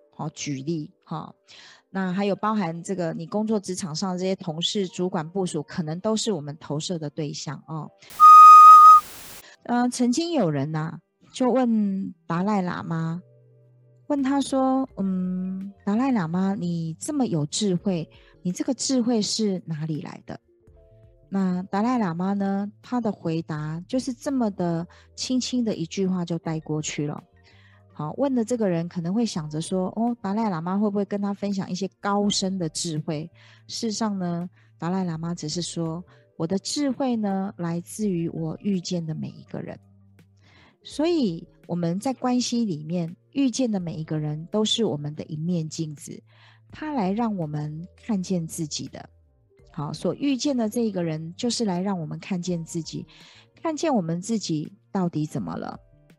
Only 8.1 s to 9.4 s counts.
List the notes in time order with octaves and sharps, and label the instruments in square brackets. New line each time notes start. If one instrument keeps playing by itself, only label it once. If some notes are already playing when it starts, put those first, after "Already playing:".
[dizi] D#6